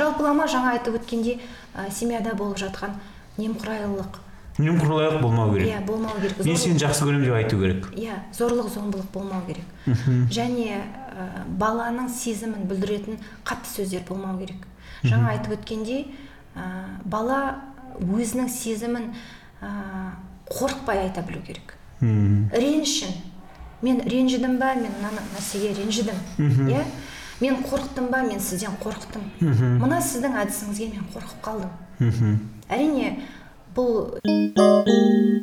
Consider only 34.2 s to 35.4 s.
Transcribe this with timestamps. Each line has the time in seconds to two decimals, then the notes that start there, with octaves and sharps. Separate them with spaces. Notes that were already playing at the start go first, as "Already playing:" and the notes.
34.25 G#3 D#4
34.56 G#3 F#4 D5 D#5 C6
34.86 G#3 A#3 G4